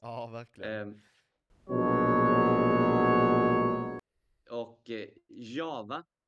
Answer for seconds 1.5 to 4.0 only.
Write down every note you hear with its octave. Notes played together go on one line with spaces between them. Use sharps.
A#1 B2 F#3 G#3 C#5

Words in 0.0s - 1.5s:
ja verkligen. Ehm,